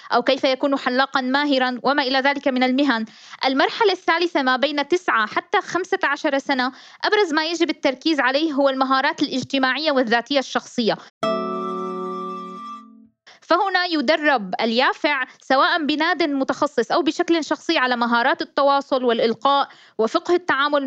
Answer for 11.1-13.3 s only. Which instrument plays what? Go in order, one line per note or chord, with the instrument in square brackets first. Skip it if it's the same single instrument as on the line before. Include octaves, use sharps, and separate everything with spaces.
[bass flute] F#3 [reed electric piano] A3 C4 [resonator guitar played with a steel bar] E5 [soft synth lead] D6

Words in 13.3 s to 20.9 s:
فهنا يدرب اليافع سواء بناد متخصص أو بشكل شخصي على مهارات التواصل والإلقاء وفقه التعامل